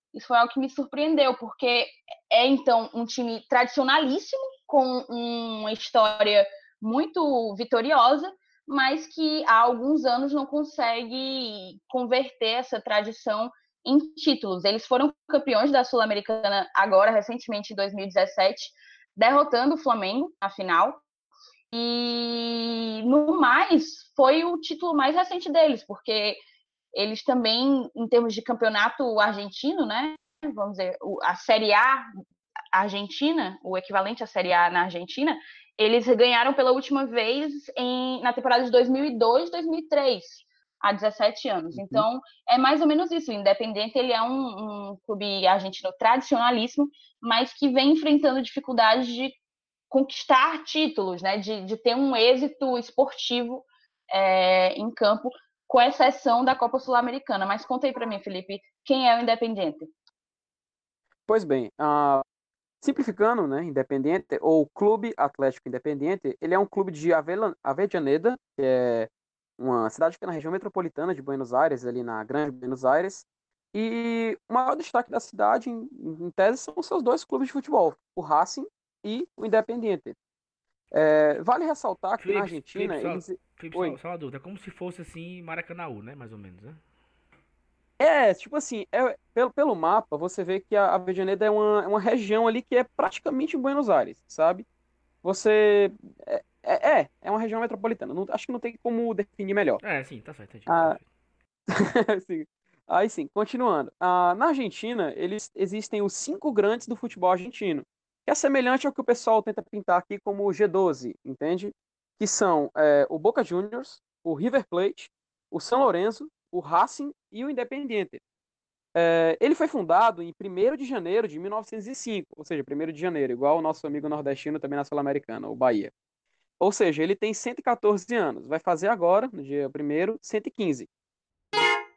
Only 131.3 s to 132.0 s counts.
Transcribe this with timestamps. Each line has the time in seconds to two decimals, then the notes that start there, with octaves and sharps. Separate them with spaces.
131.53 G#4
131.57 A#4
131.61 F4